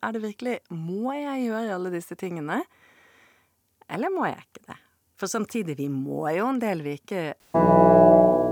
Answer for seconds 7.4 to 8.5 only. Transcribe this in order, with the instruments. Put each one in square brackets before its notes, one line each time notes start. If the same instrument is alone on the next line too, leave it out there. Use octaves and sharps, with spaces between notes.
[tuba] B1 [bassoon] E3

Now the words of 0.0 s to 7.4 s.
Er det virkelig Må jeg gjøre alle disse tingene? Eller må jeg ikke det? For samtidig, vi må jo en del vi ikke